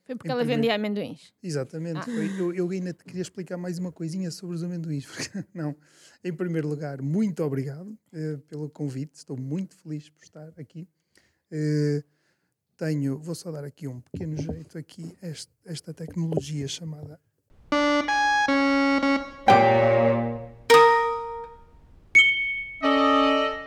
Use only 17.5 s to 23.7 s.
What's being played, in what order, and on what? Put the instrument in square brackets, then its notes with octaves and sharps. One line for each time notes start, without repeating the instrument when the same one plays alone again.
[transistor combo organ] D4
G#5
C#4
C#4
[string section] A#2 [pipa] G4 G5 [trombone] C#5
[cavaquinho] A#4 D#6
[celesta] C#7 G7
[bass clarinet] C#4 [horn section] A4 D5 D#5